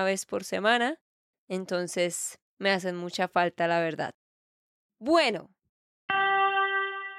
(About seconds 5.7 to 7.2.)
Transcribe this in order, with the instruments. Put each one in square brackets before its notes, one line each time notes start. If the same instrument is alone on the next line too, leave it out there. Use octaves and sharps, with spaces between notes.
[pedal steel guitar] G4